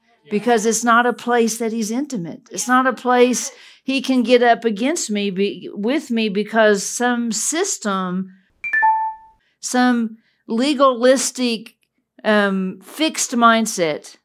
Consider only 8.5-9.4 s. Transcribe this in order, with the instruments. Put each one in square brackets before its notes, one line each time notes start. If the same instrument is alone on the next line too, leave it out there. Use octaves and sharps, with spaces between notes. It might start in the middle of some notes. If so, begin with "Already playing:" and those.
[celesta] D7
A6
A5